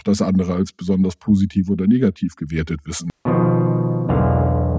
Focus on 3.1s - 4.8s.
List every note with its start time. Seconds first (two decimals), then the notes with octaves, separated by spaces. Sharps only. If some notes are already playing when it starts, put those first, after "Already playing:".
3.25 B2 D#3 F3
4.09 B1 E2 D3 A#3 F5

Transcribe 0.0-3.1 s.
das andere als besonders positiv oder negativ gewertet wissen